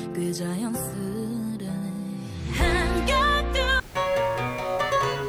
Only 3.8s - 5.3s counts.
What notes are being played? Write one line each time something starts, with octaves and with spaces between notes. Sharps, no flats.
F#3 A#4 C#5
A#2
B2
F#3
F#3 D5
C#5
C#3 B4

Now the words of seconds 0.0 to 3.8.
그 자연스레. 한겹